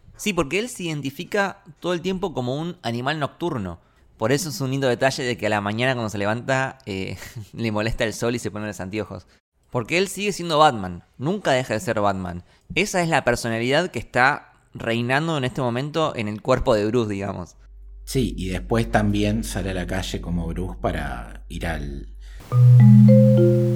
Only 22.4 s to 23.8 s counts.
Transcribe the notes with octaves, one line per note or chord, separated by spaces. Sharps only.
B2
G#3
C5
F4